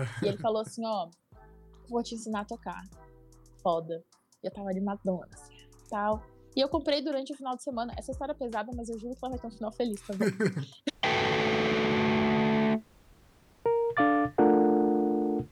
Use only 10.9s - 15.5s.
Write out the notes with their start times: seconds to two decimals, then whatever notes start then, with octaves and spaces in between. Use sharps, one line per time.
11.04 A3 F#4 A4 B4 G5
13.66 A#4
13.97 D4 A4 F5 D6 A6
14.38 A3 D4 F4 A4 A#4 F#5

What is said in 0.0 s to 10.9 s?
E ele falou assim: ó, vou te ensinar a tocar. Foda. E eu tava animadona, assim, tal. E eu comprei durante o final de semana. Essa história é pesada, mas eu juro que ela vai ter um final feliz também.